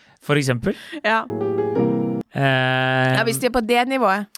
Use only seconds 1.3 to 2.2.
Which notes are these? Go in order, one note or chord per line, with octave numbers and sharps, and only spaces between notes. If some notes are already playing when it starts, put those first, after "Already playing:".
Already playing: A2 F#3 A#3 G#4
G4
G#4
C3 E3 G3 A#3 A#4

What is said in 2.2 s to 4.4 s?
Eh, ja hvis de er på det nivået.